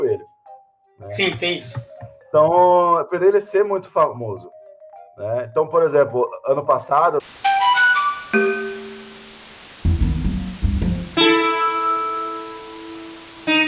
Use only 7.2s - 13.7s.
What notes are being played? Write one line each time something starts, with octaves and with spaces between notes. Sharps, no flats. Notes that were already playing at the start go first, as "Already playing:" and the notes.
G5
B5
F#6
D6
A3 G4
E2
D#3 B3
F#3 A#3
D2 G2
F3
E4 A4
D#4